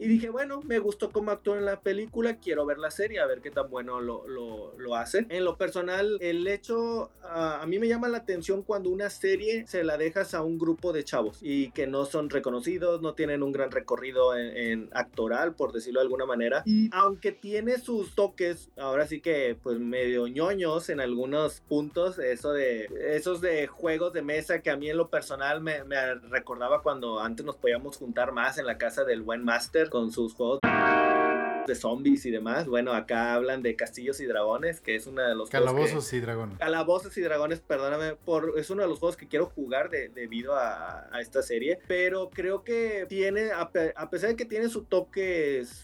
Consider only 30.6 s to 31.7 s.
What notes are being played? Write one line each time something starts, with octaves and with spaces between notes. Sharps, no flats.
A#3 D#4 E4 F#4 G4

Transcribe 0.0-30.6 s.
Y dije, bueno, me gustó cómo actuó en la película, quiero ver la serie, a ver qué tan bueno lo, lo, lo hace. En lo personal, el hecho, uh, a mí me llama la atención cuando una serie se la dejas a un grupo de chavos y que no son reconocidos, no tienen un gran recorrido en, en, actoral, por decirlo de alguna manera. Y aunque tiene sus toques, ahora sí que pues medio ñoños en algunos puntos, eso de esos de juegos de mesa que a mí en lo personal me, me recordaba cuando antes nos podíamos juntar más en la casa del buen Master con sus juegos